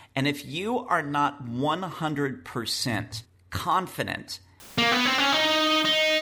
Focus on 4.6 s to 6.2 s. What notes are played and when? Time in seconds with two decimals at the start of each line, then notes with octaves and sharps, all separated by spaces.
4.78 A#3
4.92 B3
5.05 C4
5.18 C#4
5.32 D#4
5.85 D#4